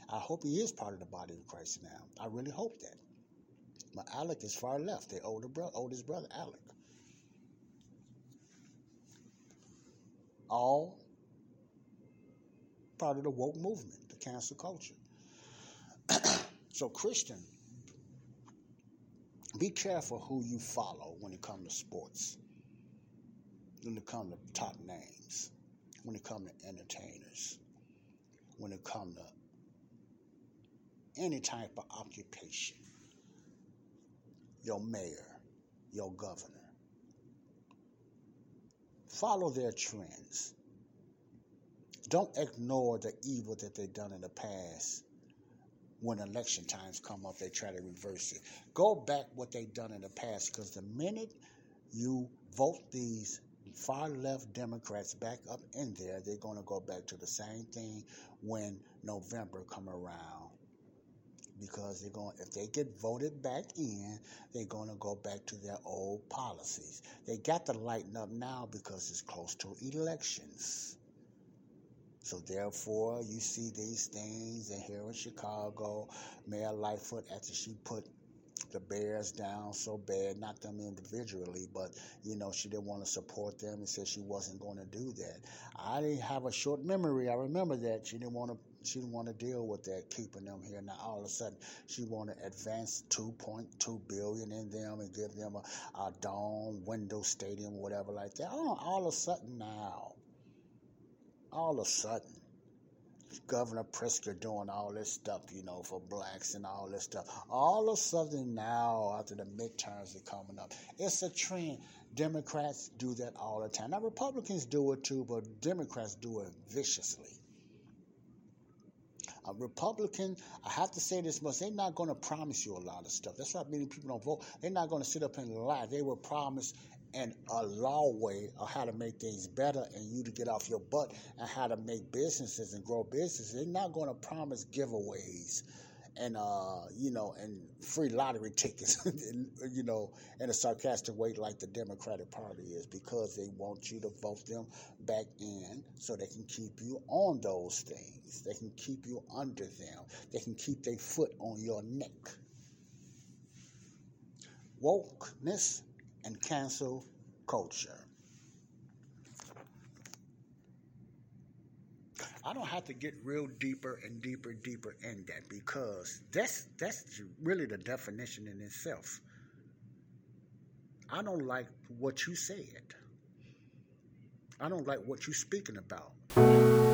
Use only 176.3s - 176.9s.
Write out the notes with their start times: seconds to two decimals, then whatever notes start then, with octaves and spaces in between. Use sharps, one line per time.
176.36 B2 A3